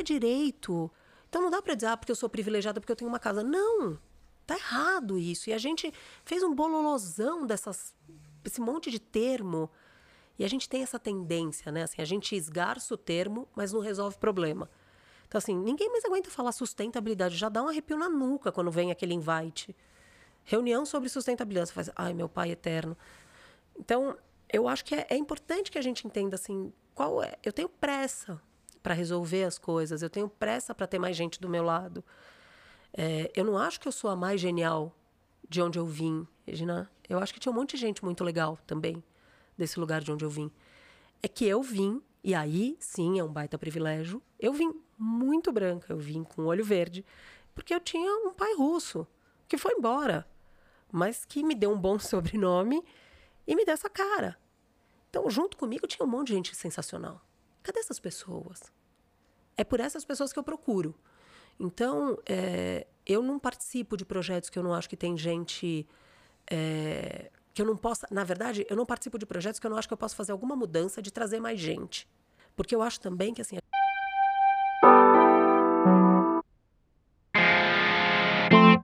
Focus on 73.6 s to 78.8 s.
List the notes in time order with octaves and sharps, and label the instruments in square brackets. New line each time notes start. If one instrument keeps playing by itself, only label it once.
[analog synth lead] G5
[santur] G3 B3 A4
[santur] E4 [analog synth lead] G5
[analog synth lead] F#3
[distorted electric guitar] F3 G#3
[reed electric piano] F3 A3 C6 [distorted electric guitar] C4